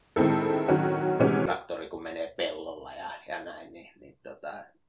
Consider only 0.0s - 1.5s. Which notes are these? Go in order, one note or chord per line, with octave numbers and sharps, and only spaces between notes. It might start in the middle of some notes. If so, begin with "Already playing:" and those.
D#3 G#3 C4 E4 A4
D#3 F#3 C#4 F#4
C3 E3 G#3 C#4 F#4